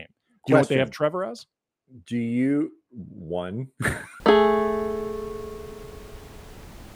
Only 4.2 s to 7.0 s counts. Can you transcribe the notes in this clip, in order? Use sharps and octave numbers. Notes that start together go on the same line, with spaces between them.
A3 G#4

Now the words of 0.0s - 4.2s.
Do you Question. know what they have Trevor as? Do you one